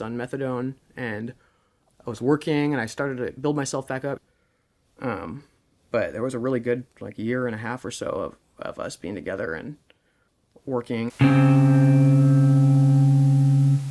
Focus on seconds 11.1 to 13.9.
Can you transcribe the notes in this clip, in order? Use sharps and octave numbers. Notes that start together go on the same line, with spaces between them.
C#3 C4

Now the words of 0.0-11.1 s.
on methadone, and I was working, and I started to build myself back up. Um, but there was a really good like year and a half or so of of us being together and working